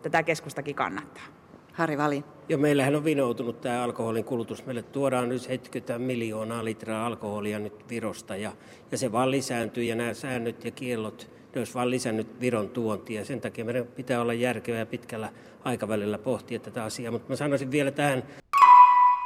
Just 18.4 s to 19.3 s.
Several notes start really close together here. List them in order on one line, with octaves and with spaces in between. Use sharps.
C#6 D#7 B5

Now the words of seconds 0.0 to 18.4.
Tätä keskustakin kannattaa. Harri Vali. Jo meillähän on vinoutunut tämä alkoholin kulutus. Meille tuodaan nyt 70 miljoonaa litraa alkoholia nyt Virosta ja, ja se vaan lisääntyy ja nämä säännöt ja kiellot ne olisi vain lisännyt Viron tuontia. Sen takia meidän pitää olla järkevää pitkällä aikavälillä pohtia tätä asiaa. Mutta mä sanoisin vielä tähän